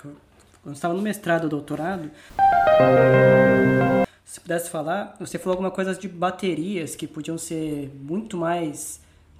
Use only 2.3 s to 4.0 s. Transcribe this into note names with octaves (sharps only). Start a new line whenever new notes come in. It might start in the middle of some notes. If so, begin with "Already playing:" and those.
G5
F5
D#5
C3 C5
C3 A#4
G3 C5
C3
C3
C3
G3 C5 F5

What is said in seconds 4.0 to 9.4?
se pudesse falar, você falou alguma coisa de baterias que podiam ser muito mais,